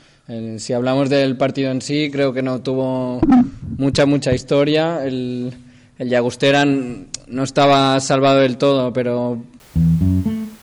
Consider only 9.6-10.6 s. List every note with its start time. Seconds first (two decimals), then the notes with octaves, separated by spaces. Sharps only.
9.76 E2
10.01 F#2
10.26 A3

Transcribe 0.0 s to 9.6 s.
Eh, si hablamos del partido en sí, creo que no tuvo mucha, mucha historia. El, el Llagostera no estaba salvado del todo, pero